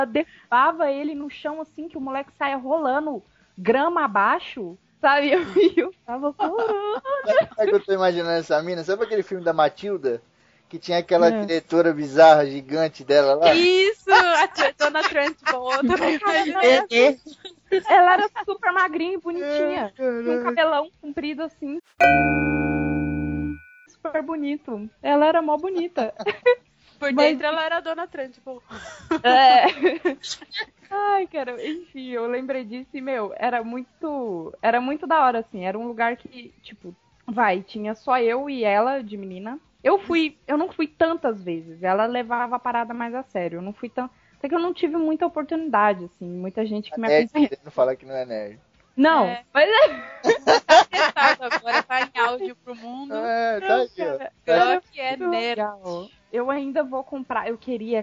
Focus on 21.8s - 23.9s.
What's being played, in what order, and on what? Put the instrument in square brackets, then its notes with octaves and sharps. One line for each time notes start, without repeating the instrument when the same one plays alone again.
[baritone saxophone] D#2 [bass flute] D4 [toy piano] C#5 F5 [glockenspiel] F#6 D7 D#7